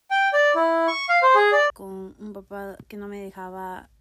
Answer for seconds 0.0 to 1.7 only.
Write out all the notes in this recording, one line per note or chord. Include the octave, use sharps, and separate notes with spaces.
G5
D5
E4
C#6
F5
C5
G#4
D5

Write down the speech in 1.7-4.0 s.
con un papá que no me dejaba